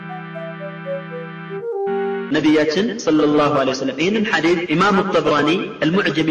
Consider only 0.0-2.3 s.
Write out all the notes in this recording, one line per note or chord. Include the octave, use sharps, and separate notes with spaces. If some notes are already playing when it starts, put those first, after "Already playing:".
Already playing: E3 G3
F#5
E5
D5
C#5
B4
G4
A#4
G4
F#3 A#3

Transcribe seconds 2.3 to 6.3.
ነቢያችን ሰለላሁ ዐለይሂ ወሰለም ይህንን ሐዲስ ኢማም ጠብራኒ አልሙዕጀም